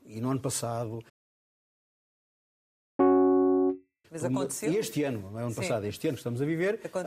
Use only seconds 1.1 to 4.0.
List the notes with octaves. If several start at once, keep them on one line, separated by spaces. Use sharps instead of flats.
C#4 F#4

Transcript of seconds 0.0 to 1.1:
E no ano passado.